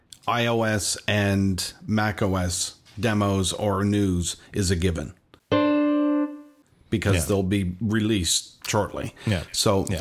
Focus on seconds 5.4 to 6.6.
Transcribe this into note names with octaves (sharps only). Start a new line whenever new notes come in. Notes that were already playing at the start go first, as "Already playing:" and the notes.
D4 C5